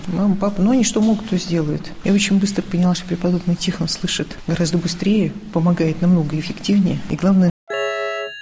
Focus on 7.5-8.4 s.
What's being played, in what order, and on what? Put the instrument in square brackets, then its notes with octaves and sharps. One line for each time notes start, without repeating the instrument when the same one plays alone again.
[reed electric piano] G#4 C#5 [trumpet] E5 [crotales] G#6 A6 F7